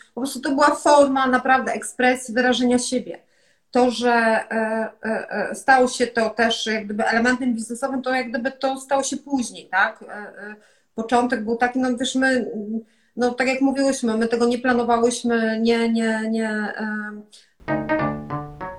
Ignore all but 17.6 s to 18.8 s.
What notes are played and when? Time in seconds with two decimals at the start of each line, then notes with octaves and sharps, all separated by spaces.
17.68 D2 D#4
17.89 D#4
17.99 D2 D4
18.30 D3
18.61 F#3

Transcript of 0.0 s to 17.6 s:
Po prostu to była forma naprawdę ekspresji, wyrażenia siebie. To, że e, e, stało się to też jak gdyby elementem biznesowym, to jak gdyby to stało się później, tak? Początek był taki, no wiesz, my no tak jak mówiłyśmy, my tego nie planowałyśmy, nie, nie, nie,